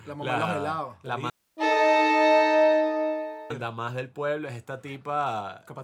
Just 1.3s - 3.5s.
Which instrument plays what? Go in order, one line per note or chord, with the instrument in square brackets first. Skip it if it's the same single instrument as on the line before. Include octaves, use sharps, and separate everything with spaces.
[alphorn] D#4 [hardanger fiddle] A4 D#5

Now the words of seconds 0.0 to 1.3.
La mamá de los helados. la líder.